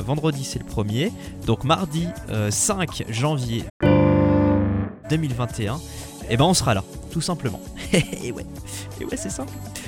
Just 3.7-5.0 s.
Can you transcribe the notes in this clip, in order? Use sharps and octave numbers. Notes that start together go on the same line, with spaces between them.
D2 G2 D3 D4 F4 C5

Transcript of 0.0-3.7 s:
vendredi, c'est le premier. Donc mardi euh, 5 janvier